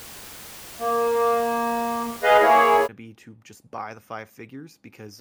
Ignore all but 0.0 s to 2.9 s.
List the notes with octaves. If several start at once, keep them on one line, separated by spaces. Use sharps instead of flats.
A#3
G#4 B4 D#5 F5
A#3 E4 G#4 C#5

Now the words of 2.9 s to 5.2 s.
to be to just buy the five figures because